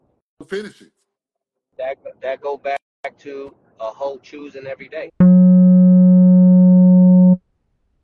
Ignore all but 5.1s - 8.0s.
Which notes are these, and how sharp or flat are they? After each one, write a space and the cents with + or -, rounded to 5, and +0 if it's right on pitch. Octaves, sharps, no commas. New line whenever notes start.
F#3 -25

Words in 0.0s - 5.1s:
to finish it. that. That go back to a hoe choosing every day.